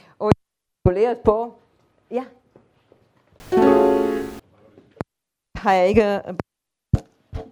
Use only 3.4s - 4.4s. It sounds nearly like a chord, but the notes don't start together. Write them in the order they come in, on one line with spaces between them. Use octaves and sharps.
F#4 A3 C#4 G#4 F4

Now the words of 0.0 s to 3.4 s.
Og jeg har på, ja,